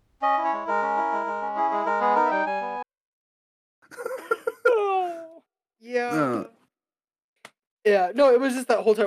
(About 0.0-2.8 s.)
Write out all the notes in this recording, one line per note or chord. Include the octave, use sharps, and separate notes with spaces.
C#4 D#5
E4
C#5
G#3
G#3 A#4
C#4
E4
G#3
G#3
C#4
E4 G#4
G#3 G#4
G#3 A#4
B3 G#4
D#4 A#4
E5
G3 G5
G3 G#5
B3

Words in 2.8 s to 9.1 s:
yeah. Uh. Yeah. No, it was just that whole time